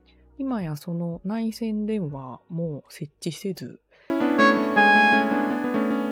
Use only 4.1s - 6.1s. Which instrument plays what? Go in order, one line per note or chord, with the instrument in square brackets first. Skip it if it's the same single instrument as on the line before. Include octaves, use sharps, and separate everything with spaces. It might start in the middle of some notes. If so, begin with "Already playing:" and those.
Already playing: [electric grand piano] C#4 E4
B3 D4
[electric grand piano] A3 C#4 [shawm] C#5
[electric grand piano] A3
[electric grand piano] G#3 [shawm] G#5
[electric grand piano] A3
A3 C#4
B3 D4
B3 D4
B3
A3 C#4
C#4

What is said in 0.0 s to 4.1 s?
今やその内線電話も設置せず、